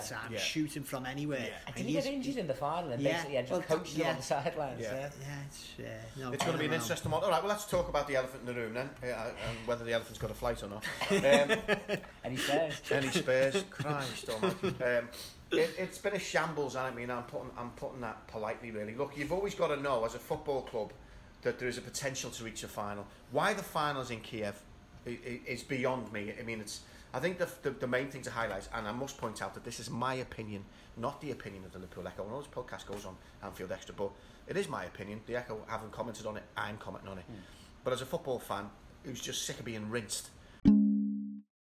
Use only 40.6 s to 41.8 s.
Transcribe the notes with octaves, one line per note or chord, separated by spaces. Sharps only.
G#3 C#4